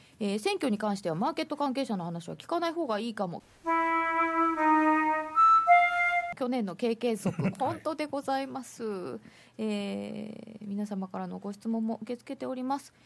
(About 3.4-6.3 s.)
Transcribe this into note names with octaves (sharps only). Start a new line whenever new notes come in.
E4
D#4
E6
F5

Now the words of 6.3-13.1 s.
去年の経験則。本当でございます、えー皆様からのご質問も受け付けております。